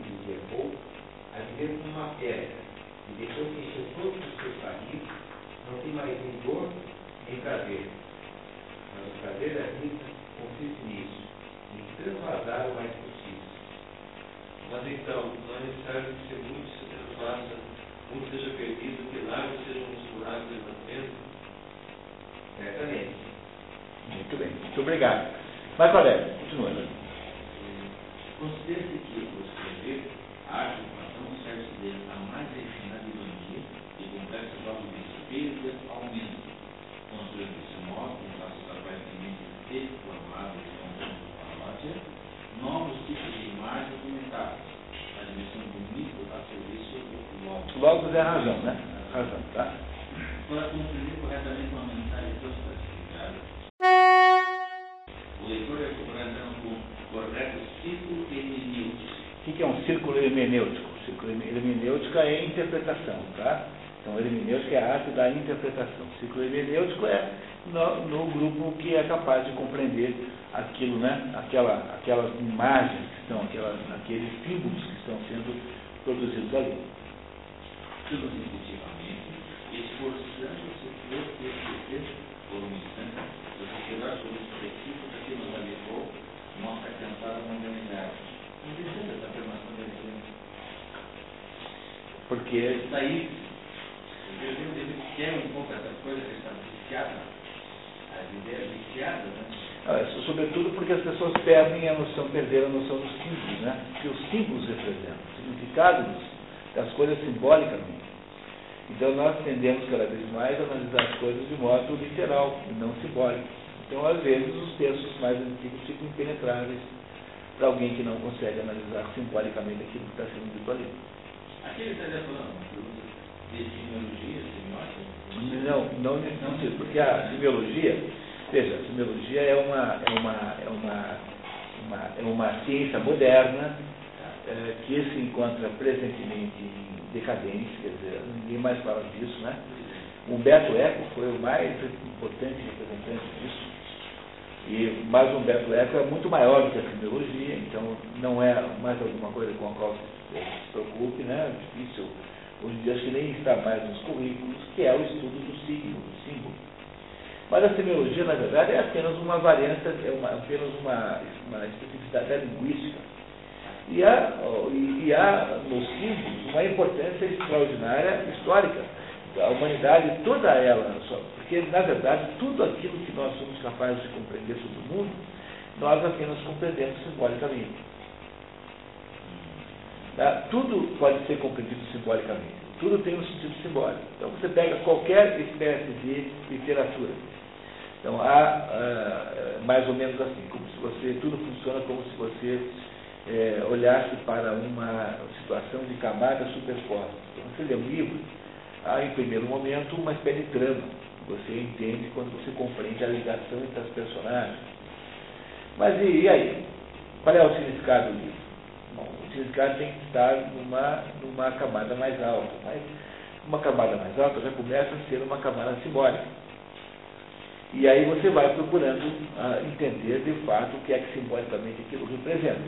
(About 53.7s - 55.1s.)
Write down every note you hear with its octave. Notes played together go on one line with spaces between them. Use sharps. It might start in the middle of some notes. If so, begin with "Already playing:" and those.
F#4